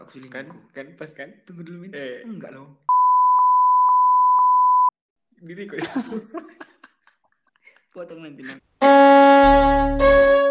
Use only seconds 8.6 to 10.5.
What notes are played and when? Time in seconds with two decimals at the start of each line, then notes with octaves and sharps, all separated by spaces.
8.82 C#4
9.43 D1
10.00 C#5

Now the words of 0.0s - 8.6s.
aku selingkuh. kan, kan pas kan? Tunggu dulu, Min. Eh. Enggak loh. Diri kok. Potong nanti nak.